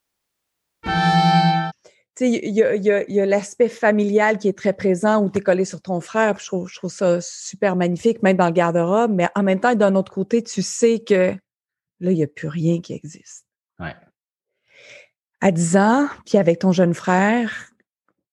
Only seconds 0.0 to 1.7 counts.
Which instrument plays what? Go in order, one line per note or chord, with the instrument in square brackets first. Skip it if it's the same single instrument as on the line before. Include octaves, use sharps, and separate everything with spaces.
[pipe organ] E3 [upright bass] F3 [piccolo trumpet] A4 [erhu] G5